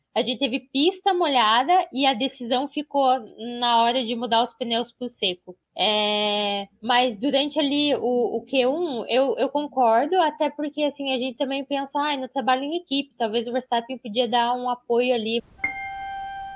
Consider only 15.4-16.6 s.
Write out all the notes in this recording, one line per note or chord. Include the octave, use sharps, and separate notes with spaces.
G5 C7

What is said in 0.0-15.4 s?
A gente teve pista molhada e a decisão ficou na hora de mudar os pneus para o seco. É, mas durante ali o, o Q1, eu, eu concordo, até porque assim a gente também pensa, ah, no trabalho em equipe, talvez o Verstappen podia dar um apoio ali